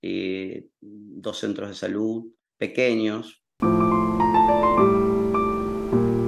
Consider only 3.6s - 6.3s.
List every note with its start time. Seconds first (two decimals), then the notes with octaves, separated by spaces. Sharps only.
3.62 A2 F3 D6
3.80 D6
3.91 C6
4.20 A#5
4.34 A5
4.48 D5
4.63 C6
4.77 A2 G3 D6
5.34 D6
5.92 A#2 G3